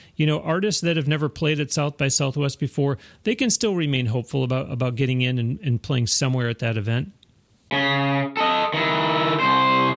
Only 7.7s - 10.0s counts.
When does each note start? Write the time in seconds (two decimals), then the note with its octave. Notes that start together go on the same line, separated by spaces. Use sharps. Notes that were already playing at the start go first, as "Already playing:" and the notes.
7.72 C#3
8.37 A4 D#5
8.74 D#3 E4
9.40 C2 C5